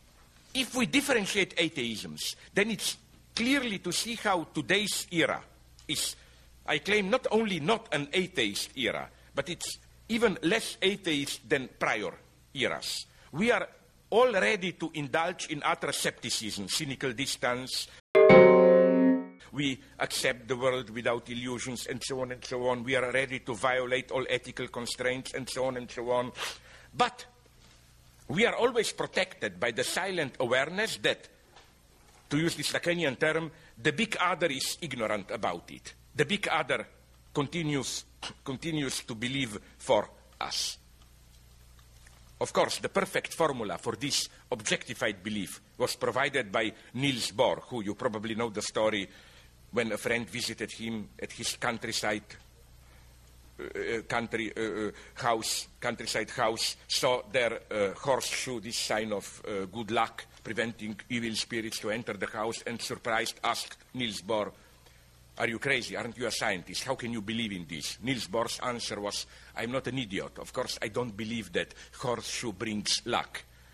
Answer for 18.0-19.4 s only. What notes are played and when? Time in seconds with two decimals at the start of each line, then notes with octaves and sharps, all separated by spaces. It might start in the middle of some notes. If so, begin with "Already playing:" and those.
18.15 G4 A4 D#5
18.29 F#3 C4 C#7